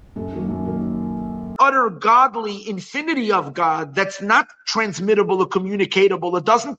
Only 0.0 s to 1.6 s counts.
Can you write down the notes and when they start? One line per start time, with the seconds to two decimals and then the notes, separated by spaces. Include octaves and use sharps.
0.16 F#2 A4
0.32 D#3 F#3 A#3
0.49 F#2
0.65 D#3 F#3 A#3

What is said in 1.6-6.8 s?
utter godly infinity of God that's not transmittable or communicatable. It doesn't